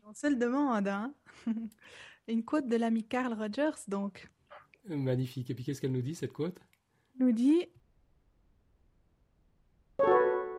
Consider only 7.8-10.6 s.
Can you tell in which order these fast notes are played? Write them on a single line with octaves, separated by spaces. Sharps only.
C#5 A4 F#4 B4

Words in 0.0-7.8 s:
On se le demande, hein. Une quote de l'ami Carl Rogers, donc. Magnifique. Et puis, qu'est-ce qu'elle nous dit, cette quote nous dit,